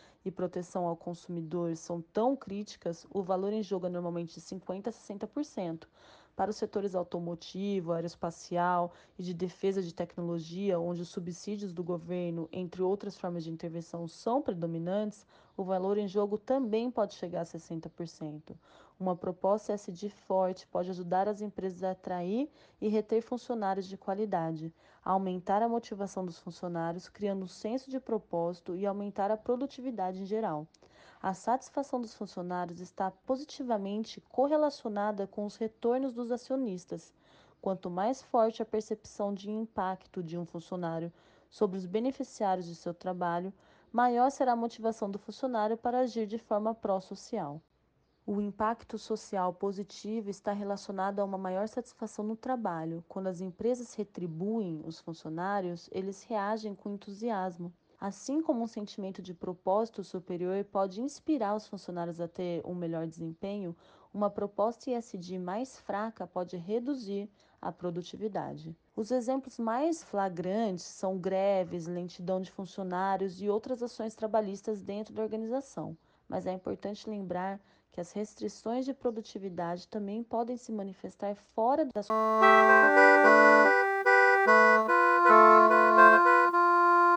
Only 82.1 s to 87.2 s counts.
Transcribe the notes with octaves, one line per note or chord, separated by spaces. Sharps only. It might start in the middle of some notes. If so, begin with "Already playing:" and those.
Already playing: A3
G4 E5
C5
D4
B4
A3 B4
G4
G4 B4
A3 B4
F4 B4
B4
A3 A4
F4 B4
C5
F4
B4
F4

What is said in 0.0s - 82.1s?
e proteção ao consumidor são tão críticas, o valor em jogo é normalmente de 50 a 60%. Para os setores automotivo, aeroespacial e de defesa de tecnologia, onde os subsídios do governo, entre outras formas de intervenção, são predominantes, o valor em jogo também pode chegar a 60%. Uma proposta SD forte pode ajudar as empresas a atrair e reter funcionários de qualidade, aumentar a motivação dos funcionários, criando um senso de propósito e aumentar a produtividade em geral. A satisfação dos funcionários está positivamente correlacionada com os retornos dos acionistas. Quanto mais forte a percepção de impacto de um funcionário sobre os beneficiários de seu trabalho, maior será a motivação do funcionário para agir de forma pró-social. O impacto social positivo está relacionado a uma maior satisfação no trabalho. Quando as empresas retribuem os funcionários, eles reagem com entusiasmo. Assim como um sentimento de propósito superior pode inspirar os funcionários a ter um melhor desempenho, uma proposta ISD mais fraca pode reduzir a produtividade. Os exemplos mais flagrantes são greves, lentidão de funcionários e outras ações trabalhistas dentro da organização. mas é importante lembrar que as restrições de produtividade também podem se manifestar fora das